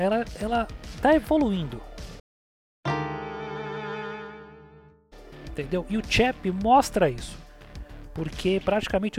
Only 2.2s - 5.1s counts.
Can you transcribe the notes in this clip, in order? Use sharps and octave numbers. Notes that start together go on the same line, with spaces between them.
D2 D#3 G#3 F4 G4 A4 A#4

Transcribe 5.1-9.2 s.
entendeu? E o Chap mostra isso, porque praticamente